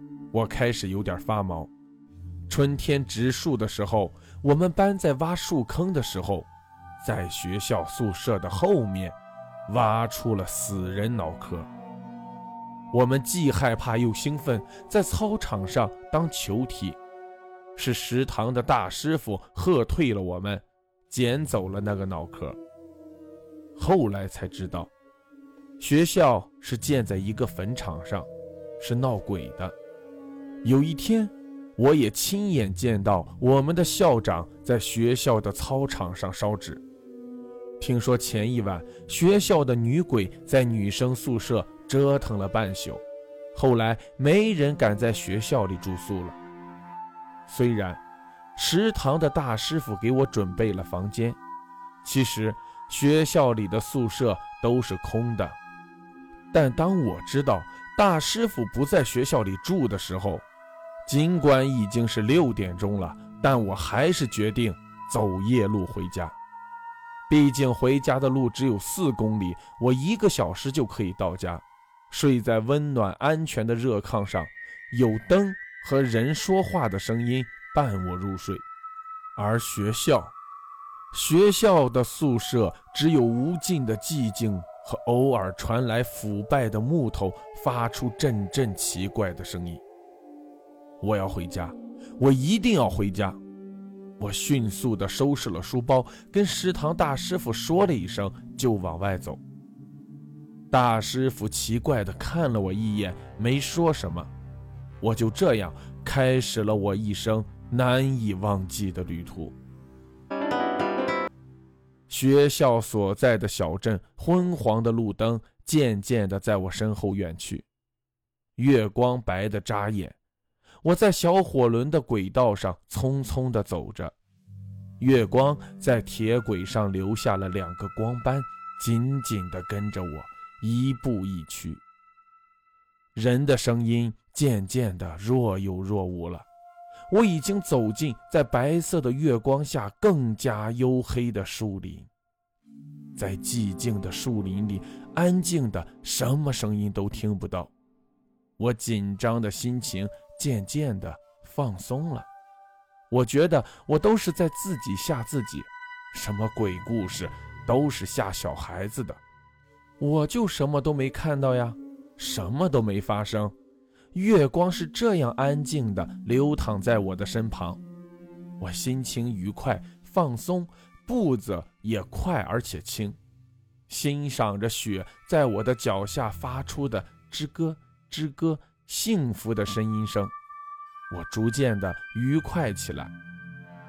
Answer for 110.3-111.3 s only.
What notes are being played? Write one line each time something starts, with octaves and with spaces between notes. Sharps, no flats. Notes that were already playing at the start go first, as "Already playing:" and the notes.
Already playing: G3 C#4 D#4
D4 E4
B3
E4 F#4
G3 D#4 F4
C4
E4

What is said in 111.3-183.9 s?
学校所在的小镇，昏黄的路灯渐渐地在我身后远去，月光白得扎眼。我在小火轮的轨道上匆匆地走着，月光在铁轨上留下了两个光斑，紧紧地跟着我一步一趋。人的声音渐渐地若有若无了，我已经走进在白色的月光下更加黝黑的树林，在寂静的树林里，安静的什么声音都听不到。我紧张的心情渐渐的放松了，我觉得我都是在自己吓自己，什么鬼故事都是吓小孩子的，我就什么都没看到呀。什么都没发生，月光是这样安静的流淌在我的身旁，我心情愉快放松，步子也快而且轻，欣赏着雪在我的脚下发出的吱咯吱咯幸福的声音声，我逐渐的愉快起来。